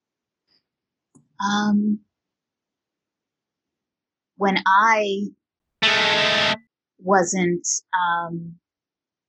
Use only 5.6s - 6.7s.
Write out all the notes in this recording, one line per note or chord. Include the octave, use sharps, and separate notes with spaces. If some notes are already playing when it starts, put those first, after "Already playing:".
G#3 A3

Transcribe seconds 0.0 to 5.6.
Um, when I